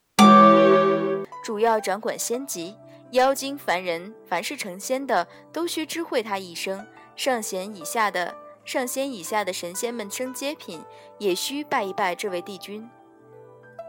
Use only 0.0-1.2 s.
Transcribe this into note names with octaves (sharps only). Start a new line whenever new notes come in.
E3 G#3 G4 C#5 D6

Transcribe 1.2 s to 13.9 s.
主要掌管仙籍。妖精、凡人，凡是成仙的，都需知会他一声。上仙以下的，上仙以下的神仙们升阶品，也需拜一拜这位帝君。